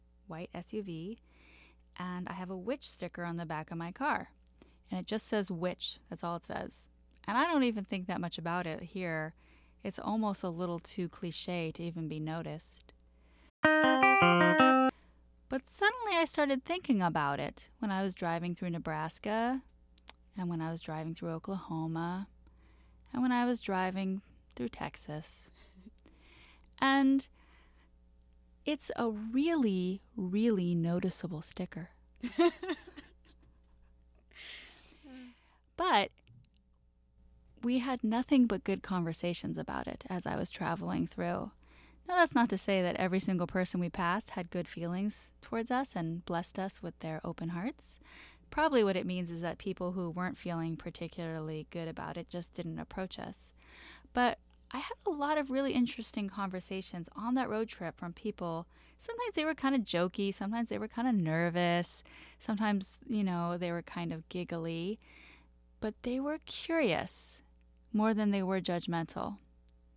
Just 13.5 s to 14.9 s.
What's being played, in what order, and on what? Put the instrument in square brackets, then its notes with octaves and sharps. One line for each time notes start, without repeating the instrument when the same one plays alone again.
[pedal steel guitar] D#4
C4
G4
F3
D#4
C4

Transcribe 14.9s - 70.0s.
But suddenly I started thinking about it when I was driving through Nebraska, and when I was driving through Oklahoma, and when I was driving through Texas. And it's a really, really noticeable sticker. but we had nothing but good conversations about it as I was traveling through. Now, that's not to say that every single person we passed had good feelings towards us and blessed us with their open hearts. Probably what it means is that people who weren't feeling particularly good about it just didn't approach us. But I had a lot of really interesting conversations on that road trip from people. Sometimes they were kind of jokey, sometimes they were kind of nervous, sometimes, you know, they were kind of giggly, but they were curious more than they were judgmental.